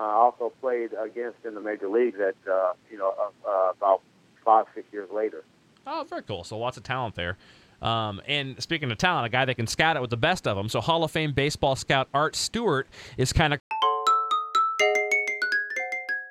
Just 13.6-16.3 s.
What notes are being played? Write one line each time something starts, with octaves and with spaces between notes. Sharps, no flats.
A5
A4 C#5 F#5 C6
E6
D#6
E6
G#4 D#5 F#5 C7
C7
C#7
C7
F#6
G#6
A6
C5 F#5 C7
C7
G#6